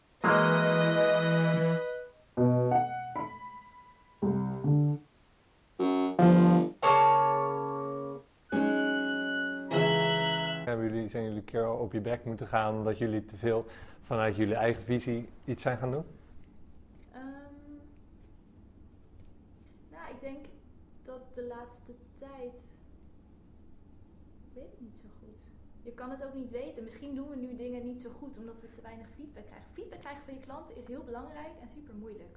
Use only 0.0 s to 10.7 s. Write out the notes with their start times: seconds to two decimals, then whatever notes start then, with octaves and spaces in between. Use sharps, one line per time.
0.24 E3 F#3 G#3 A#3 B4 D#5
2.37 B2
2.71 F#5
3.16 B5
4.22 C2
4.64 D3
5.79 F#2
6.19 G1 F3
6.83 C#3 A#3 C#5 A5
8.52 F#3 G#3 C#4 D#4 F#6
9.71 C#2 C#3 E3 E5 A#5 F#6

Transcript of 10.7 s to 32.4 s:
Hebben jullie, zijn jullie een keer op je bek moeten gaan omdat jullie te veel vanuit jullie eigen visie iets zijn gaan doen? Ehm, nou, ik denk dat de laatste tijd. Ik weet het niet zo goed. Je kan het ook niet weten. Misschien doen we nu dingen niet zo goed omdat we te weinig feedback krijgen. Feedback krijgen van je klanten is heel belangrijk en super moeilijk.